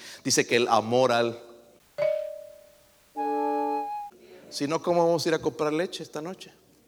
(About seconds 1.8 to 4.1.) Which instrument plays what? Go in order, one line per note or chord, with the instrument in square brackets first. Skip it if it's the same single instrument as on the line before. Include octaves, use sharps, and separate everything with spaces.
[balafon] D5 D#5
[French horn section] D4 A4 [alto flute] G#5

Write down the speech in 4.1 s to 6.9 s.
Si no, ¿cómo vamos a ir a comprar leche esta noche?